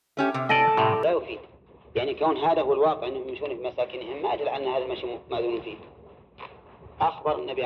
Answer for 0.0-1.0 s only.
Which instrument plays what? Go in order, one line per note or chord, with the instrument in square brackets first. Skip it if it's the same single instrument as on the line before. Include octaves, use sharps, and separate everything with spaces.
[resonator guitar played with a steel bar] A3 C#4 G4
C3
[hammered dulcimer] A4 A5 [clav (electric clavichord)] D5 D#5
[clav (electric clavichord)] A2 C3 [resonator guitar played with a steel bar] G3